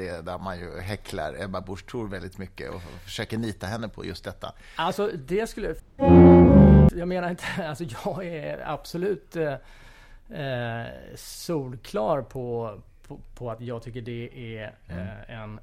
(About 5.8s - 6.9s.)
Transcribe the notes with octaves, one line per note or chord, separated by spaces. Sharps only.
F2 C#4
D2 G3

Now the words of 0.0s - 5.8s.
Det är där man ju häcklar Ebba Busch Thor väldigt mycket och försöker nita henne på just detta. Alltså, det skulle...